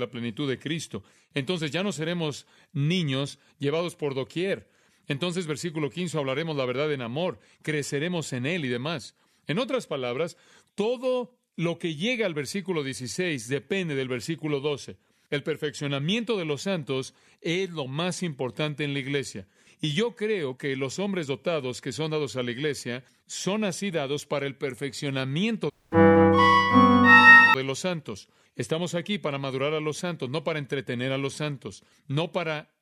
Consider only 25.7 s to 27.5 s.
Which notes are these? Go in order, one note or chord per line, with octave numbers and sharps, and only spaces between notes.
G2 E3
B5 C#6
G2 B3 C4 C#6
A5 A#5 E6 A#6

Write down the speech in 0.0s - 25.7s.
la plenitud de Cristo. Entonces ya no seremos niños llevados por doquier. Entonces, versículo 15, hablaremos la verdad en amor, creceremos en él y demás. En otras palabras, todo lo que llega al versículo 16 depende del versículo 12. El perfeccionamiento de los santos es lo más importante en la iglesia. Y yo creo que los hombres dotados que son dados a la iglesia son así dados para el perfeccionamiento